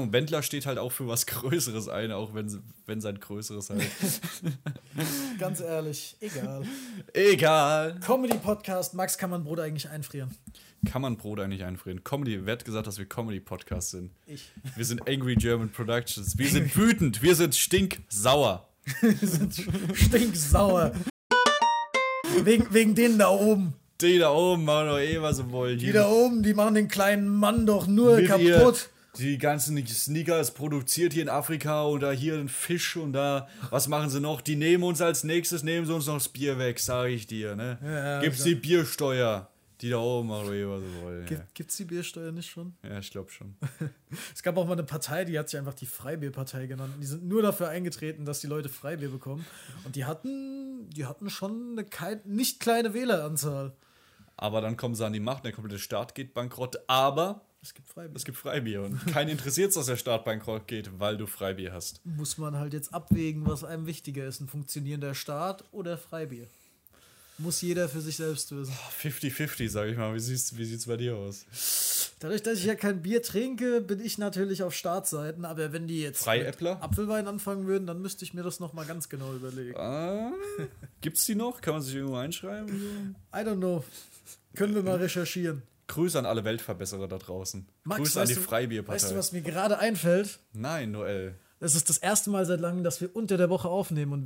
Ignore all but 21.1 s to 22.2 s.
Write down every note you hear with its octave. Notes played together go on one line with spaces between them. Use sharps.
B4
D5
A#5
C5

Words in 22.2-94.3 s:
wegen, wegen denen da oben. Die da oben machen doch eh, was sie wollen. Die da oben, die machen den kleinen Mann doch nur Mit kaputt. Die ganzen Sneakers produziert hier in Afrika oder hier ein Fisch und da, was machen sie noch? Die nehmen uns als nächstes, nehmen sie uns noch das Bier weg, sag ich dir, ne? Ja, Gibt's die Biersteuer. Die da oben machen was sie wollen. Ja, Gibt, gibt's die Biersteuer nicht schon? ja ich glaube schon. Es gab auch mal eine Partei, die hat sich einfach die Freibierpartei genannt. Die sind nur dafür eingetreten, dass die Leute Freibier bekommen. Und die hatten, die hatten schon eine nicht kleine Wähleranzahl. Aber dann kommen sie an die Macht, der komplette Staat geht bankrott, aber Es gibt Freibier. es gibt Freibier und keinen interessiert dass der Staat bankrott geht, weil du Freibier hast. Muss man halt jetzt abwägen, was einem wichtiger ist: ein funktionierender Staat oder Freibier. Muss jeder für sich selbst wissen. 50-50, sag ich mal. Wie sieht's, wie sieht's bei dir aus? Dadurch, dass ich ja kein Bier trinke, bin ich natürlich auf Startseiten. Aber wenn die jetzt Freiäppler? Apfelwein anfangen würden, dann müsste ich mir das nochmal ganz genau überlegen. Ah, gibt's die noch? Kann man sich irgendwo einschreiben? I don't know. Können wir mal recherchieren. Grüße an alle Weltverbesserer da draußen. Max, Grüße an die Freibierpartei. Weißt du, was mir gerade einfällt? Nein, Noel. Es ist das erste Mal seit langem, dass wir unter der Woche aufnehmen und